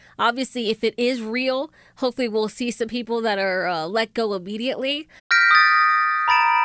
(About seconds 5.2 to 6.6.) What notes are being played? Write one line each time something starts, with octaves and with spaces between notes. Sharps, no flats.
F6 G6 A#6 B6 D7
D#6 A6
A#5 B5 A6 D7 E7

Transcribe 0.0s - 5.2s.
Obviously, if it is real, hopefully we'll see some people that are uh, let go immediately.